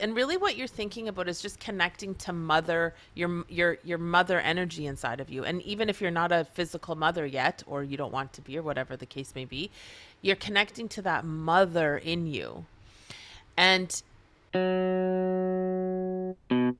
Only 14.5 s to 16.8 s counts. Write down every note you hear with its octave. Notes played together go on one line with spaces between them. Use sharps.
F#3
B2